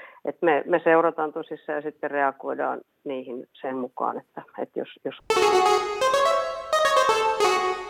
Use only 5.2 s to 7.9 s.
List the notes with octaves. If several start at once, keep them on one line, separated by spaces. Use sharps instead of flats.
A4
F#4
G#4
F#4
G#4
C5
C#5
E5
D#5
C#5
C5
A4
G#4
F#4